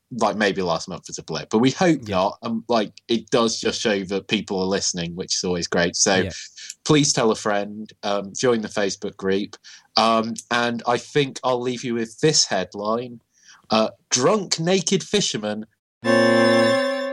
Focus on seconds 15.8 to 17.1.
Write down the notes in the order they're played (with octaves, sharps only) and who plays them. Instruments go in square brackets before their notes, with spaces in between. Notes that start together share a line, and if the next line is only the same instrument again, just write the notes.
[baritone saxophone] A#2 [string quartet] C4 C#5 A6